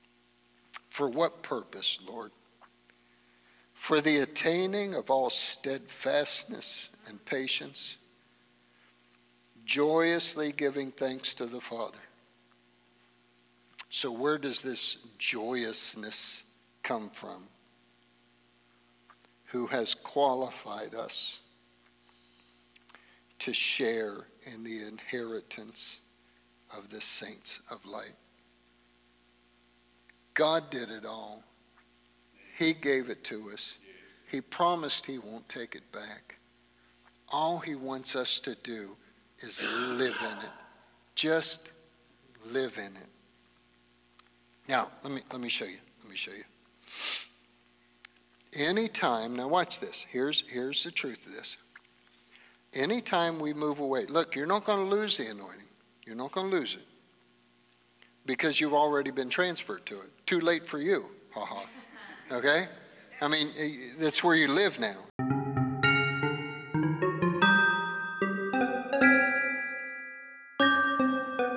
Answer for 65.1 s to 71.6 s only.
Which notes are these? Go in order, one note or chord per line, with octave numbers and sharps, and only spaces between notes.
C3
C#3
C3
C#3 F6 A#6 C#7 F7
D3
D#3
E3
F#3
F3
G3 A#5 D#6 G6
G3
C4
B3
C#4
C4 F6 G#6 B6 D7
C#4 D6 G6 A#6
C4
B3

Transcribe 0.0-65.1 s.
For what purpose, Lord? For the attaining of all steadfastness and patience, joyously giving thanks to the Father so, where does this joyousness come from? Who has qualified us to share in the inheritance of the saints of light? God did it all. He gave it to us. He promised He won't take it back. All He wants us to do is live in it. Just live in it. Now, let me, let me show you. Let me show you. Anytime, now watch this. Here's, here's the truth of this. Anytime we move away, look, you're not going to lose the anointing. You're not going to lose it. Because you've already been transferred to it. Too late for you. Ha ha. Okay? I mean, eh, that's where you live now.